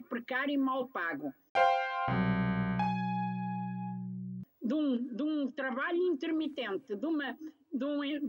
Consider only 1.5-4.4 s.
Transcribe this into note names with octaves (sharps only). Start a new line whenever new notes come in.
C5 F5 G5
C2 B2 F#3
G#5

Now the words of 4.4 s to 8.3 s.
de um, de um trabalho intermitente, de, uma, de, um,